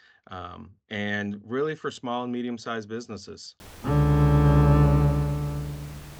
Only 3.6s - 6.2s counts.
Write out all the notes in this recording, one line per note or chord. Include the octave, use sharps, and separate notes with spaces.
C#2 D3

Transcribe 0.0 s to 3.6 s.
um, and really for small and medium sized businesses.